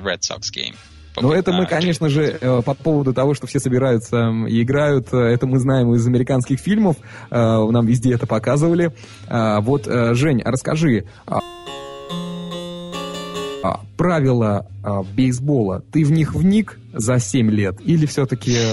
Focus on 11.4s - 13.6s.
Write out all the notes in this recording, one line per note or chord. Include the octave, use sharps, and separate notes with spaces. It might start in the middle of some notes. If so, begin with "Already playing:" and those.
Already playing: F4
C#3
F3
F3
C#3 D4
D4
C#3 D4